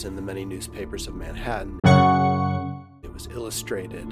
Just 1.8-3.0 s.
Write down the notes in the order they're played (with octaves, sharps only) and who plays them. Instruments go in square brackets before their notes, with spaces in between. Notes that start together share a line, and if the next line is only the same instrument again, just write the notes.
[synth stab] F#2 C#3 F#5 C#6 C#7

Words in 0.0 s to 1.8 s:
in the many newspapers of Manhattan.